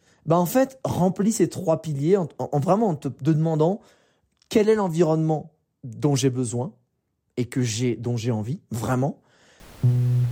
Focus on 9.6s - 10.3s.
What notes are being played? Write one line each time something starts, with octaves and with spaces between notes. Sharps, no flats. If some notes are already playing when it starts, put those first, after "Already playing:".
B2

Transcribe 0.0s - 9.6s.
bah en fait, remplis ces trois piliers en, vraiment en te demandant quel est l'environnement dont j'ai besoin et que j'ai dont j'ai envie vraiment.